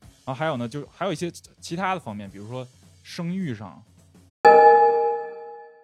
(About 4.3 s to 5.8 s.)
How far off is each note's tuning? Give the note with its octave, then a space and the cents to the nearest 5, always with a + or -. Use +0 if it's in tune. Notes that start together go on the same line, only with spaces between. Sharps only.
A#4 +0 D#5 +0 G#5 +0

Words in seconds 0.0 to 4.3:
然后还有呢，就是还有一些其他的方面，比如说生育上，